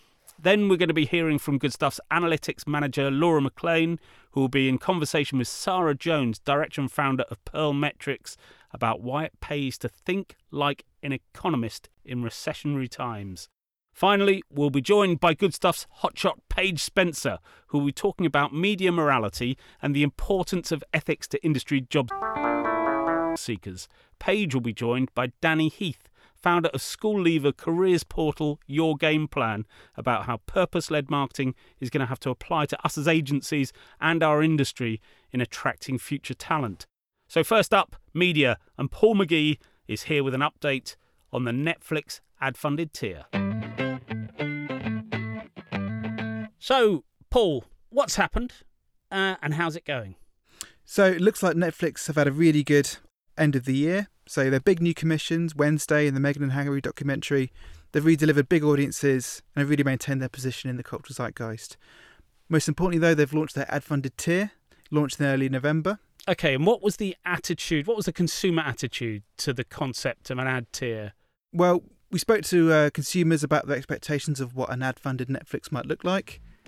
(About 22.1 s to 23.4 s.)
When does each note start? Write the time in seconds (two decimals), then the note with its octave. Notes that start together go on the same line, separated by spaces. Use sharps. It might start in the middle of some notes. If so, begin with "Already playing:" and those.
Already playing: G4
22.22 A3
22.36 D4
22.44 A#2
22.64 A3 E4
22.86 C#3
23.07 E3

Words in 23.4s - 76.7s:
seekers. Paige will be joined by Danny Heath, founder of school leaver careers portal YourGamePlan, about how purpose led marketing is going to have to apply to us as agencies and our industry in attracting future talent. So, first up, media, and Paul McGee is here with an update on the Netflix ad funded tier. So, Paul, what's happened uh, and how's it going? So it looks like Netflix have had a really good end of the year. So their big new commissions, Wednesday and the Meghan and Harry documentary, they've really delivered big audiences and have really maintained their position in the cultural zeitgeist. Most importantly, though, they've launched their ad-funded tier, launched in early November. Okay, and what was the attitude? What was the consumer attitude to the concept of an ad tier? Well, we spoke to uh, consumers about their expectations of what an ad-funded Netflix might look like.